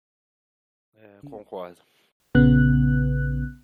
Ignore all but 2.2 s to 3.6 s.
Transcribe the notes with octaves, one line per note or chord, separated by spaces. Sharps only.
A#1 C#3 B3 F#6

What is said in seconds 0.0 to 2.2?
É, concordo.